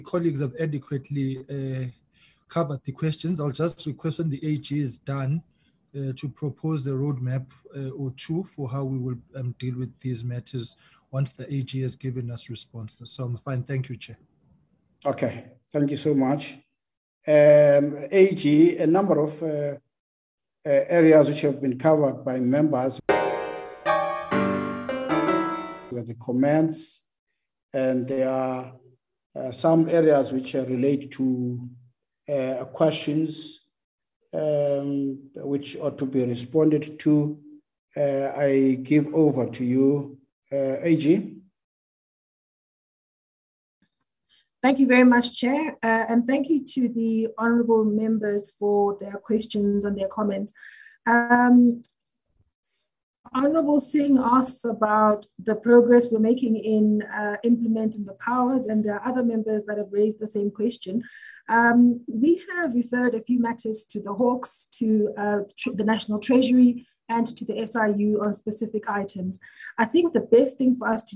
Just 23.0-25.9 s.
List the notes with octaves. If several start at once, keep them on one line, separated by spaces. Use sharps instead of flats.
G#4 A#4 C5 D5 D#5 F#5
D5 D#5 G5 G#5 C#6 D6
G2 B2 D3 D4
C4
D#3 E4 A4 D5
F#3 E4